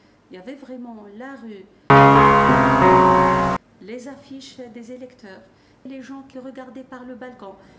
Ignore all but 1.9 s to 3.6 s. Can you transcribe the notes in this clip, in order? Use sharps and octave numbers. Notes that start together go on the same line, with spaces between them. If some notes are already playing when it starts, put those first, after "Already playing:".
Already playing: C#2 C#3
C#2
C3
F#3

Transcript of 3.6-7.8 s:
les affiches des électeurs, les gens qui regardaient par le balcon,